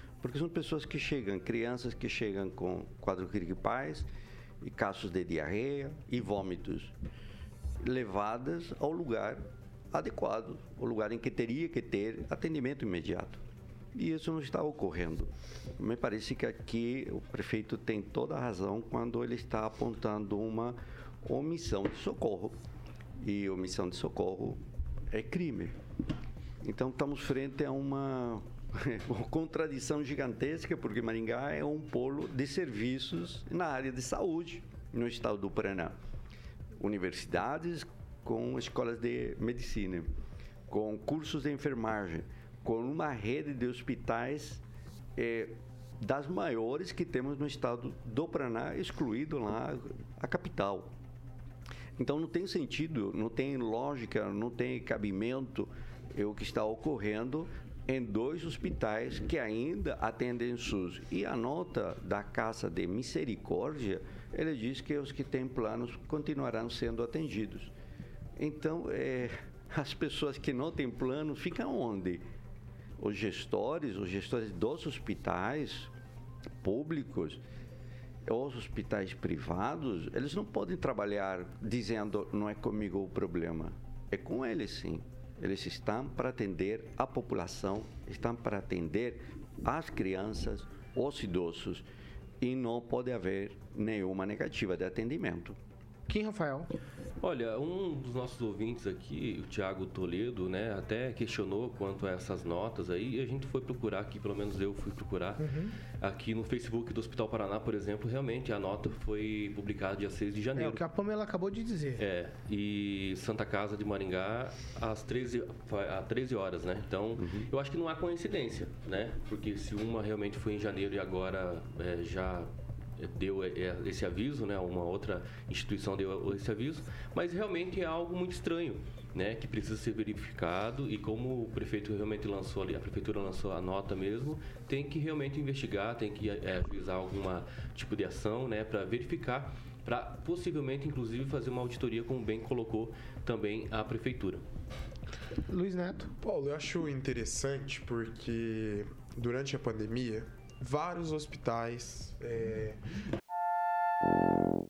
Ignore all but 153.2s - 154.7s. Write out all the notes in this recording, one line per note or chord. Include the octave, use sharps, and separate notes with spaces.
F5 A5
F1